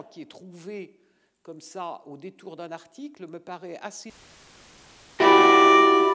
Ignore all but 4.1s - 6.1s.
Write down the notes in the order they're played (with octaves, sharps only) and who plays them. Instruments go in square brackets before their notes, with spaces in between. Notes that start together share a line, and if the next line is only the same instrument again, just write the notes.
[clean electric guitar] E4 F#4 G4 [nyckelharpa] D5